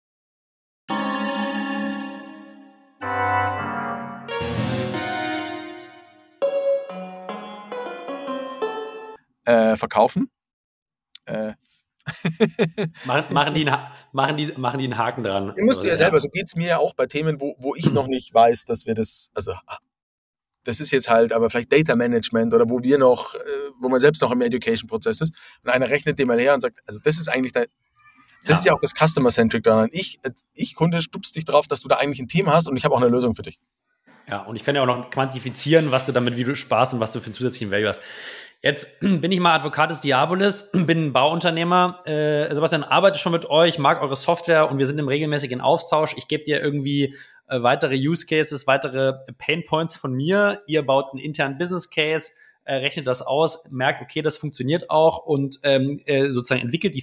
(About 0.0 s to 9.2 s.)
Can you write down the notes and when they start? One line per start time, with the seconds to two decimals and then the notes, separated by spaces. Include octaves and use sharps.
0.90 G#3 C4 C#4 D#4 C#5 G#5 A6
3.01 G2 C4 B4 F#5 A5 B5
3.58 C#3 G3 A#3
4.28 A#4 C#5
4.40 E2 A#2
4.56 G#2 B2 C4
4.94 D#4 F4 F#5
6.42 C#5
6.89 F#3
7.29 G#3
7.72 B4
7.86 F4
8.08 C#4
8.27 C4
8.62 A4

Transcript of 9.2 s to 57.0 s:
äh, verkaufen. Äh. machen, machen, die einen, machen, die, machen die einen Haken dran. Den musst du ja selber, so geht es mir ja auch bei Themen, wo, wo ich noch nicht weiß, dass wir das, also das ist jetzt halt aber vielleicht Data Management oder wo wir noch, äh, wo man selbst noch im Education-Prozess ist und einer rechnet dem mal her und sagt, also das ist eigentlich der, das ja. ist ja auch das Customer-Centric daran. Ich, ich Kunde stupst dich drauf, dass du da eigentlich ein Thema hast und ich habe auch eine Lösung für dich. Ja, und ich kann ja auch noch quantifizieren, was du damit, wie du Spaß und was du für einen zusätzlichen Value hast. Jetzt bin ich mal Advocat des Diabolis, bin ein Bauunternehmer. Äh, Sebastian, arbeite schon mit euch, mag eure Software und wir sind im regelmäßigen Austausch. Ich gebe dir irgendwie äh, weitere Use Cases, weitere Pain Points von mir. Ihr baut einen internen Business Case, äh, rechnet das aus, merkt, okay, das funktioniert auch und ähm, äh, sozusagen entwickelt die